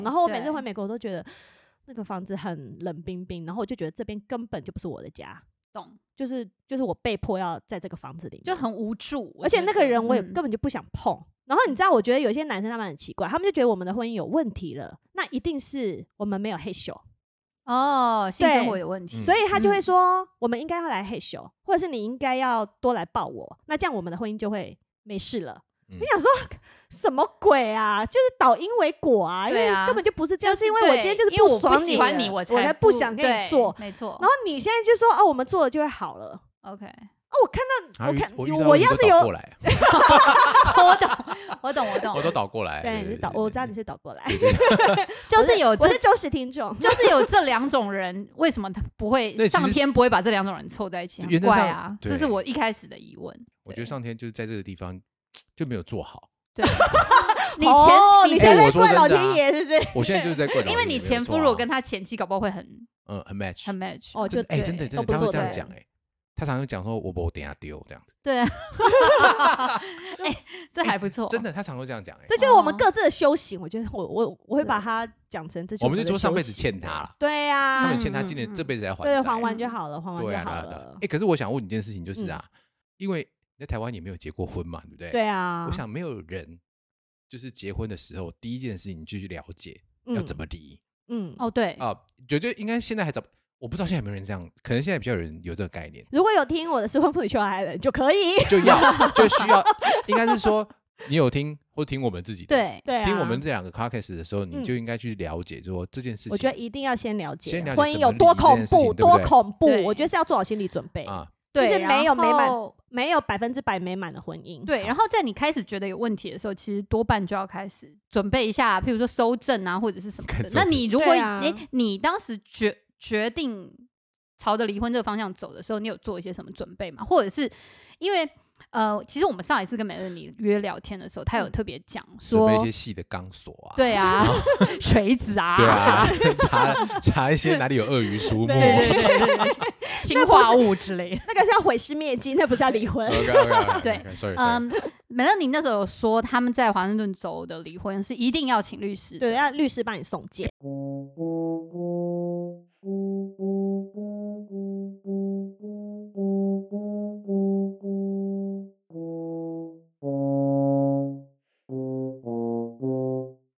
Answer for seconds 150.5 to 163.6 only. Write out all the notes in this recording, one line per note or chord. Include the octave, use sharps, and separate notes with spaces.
C#3
E3
F3
G3
G3
G#3
G3
G3
G#3
G3
G#3
G3
G3
E3
C#3
C3
A#2
C3